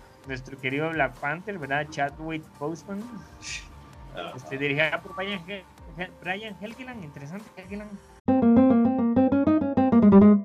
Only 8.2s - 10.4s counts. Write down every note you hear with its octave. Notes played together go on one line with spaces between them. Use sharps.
C4
A#3
C4
A#3
C4
A#3
C4
C#4
D#4
C#4
C4
A#3
G#3
G3
G#3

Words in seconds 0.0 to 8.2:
nuestro querido Black Panther, ¿verdad? Chadwick Boseman. Este, dirigida por Brian, Brian Helgeland, interesante Helgeland